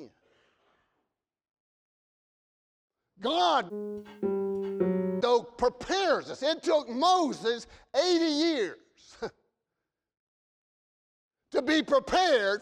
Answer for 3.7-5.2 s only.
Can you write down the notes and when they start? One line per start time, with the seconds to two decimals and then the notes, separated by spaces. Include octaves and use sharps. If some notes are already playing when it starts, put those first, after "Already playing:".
Already playing: G#3
4.23 G3
4.80 F#3